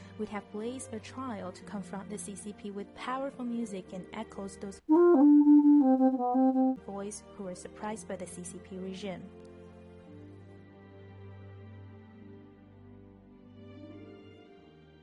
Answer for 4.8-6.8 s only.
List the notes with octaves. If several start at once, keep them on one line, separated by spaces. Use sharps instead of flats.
D#4
F4
C4
D4
D4
D4
C4
C4
C4
B3
C4
C4